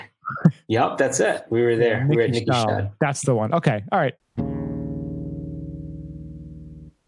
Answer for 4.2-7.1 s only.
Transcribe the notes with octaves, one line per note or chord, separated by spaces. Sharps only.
A#1 D#2 C#3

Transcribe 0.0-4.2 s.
yep, that's it. We were there. we were at Nikki Nicky Stahl. Shad. That's the one. Okay. All right.